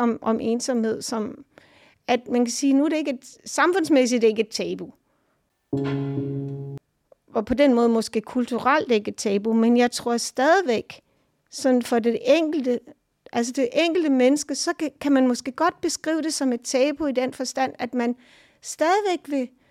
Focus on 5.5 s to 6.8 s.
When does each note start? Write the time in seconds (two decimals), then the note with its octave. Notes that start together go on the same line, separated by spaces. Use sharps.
5.73 C#3
6.17 C#3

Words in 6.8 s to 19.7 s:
Og på den måde måske kulturelt ikke et tabu, men jeg tror stadigvæk, sådan for det enkelte Altså det enkelte menneske, så kan, kan man måske godt beskrive det som et tabu i den forstand, at man stadigvæk vil